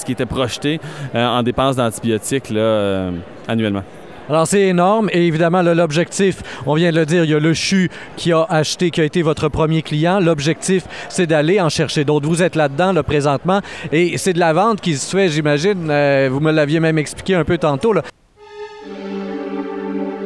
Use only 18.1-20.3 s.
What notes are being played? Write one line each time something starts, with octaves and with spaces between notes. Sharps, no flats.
G#4 A5
G3 C#4 D4 G4 A4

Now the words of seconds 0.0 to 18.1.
ce qui était projeté en dépenses d'antibiotiques annuellement. Alors, c'est énorme. Et évidemment, l'objectif, on vient de le dire, il y a le CHU qui a acheté, qui a été votre premier client. L'objectif, c'est d'aller en chercher d'autres. Vous êtes là-dedans, là, présentement. Et c'est de la vente qui se fait, j'imagine, euh, vous me l'aviez même expliqué un peu tantôt,